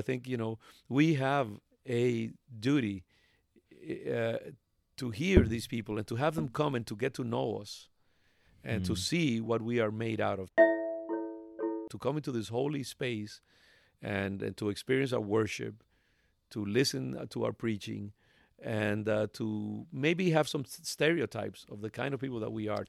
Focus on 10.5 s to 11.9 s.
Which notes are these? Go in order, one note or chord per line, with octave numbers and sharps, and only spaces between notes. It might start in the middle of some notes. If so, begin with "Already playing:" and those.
E4 A4 C#5 E5
E4 A4 C#5
E4 A4 C#5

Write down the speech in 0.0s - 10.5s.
I think you know we have a duty uh, to hear these people and to have them come and to get to know us, and to Mm. see what we are made out of.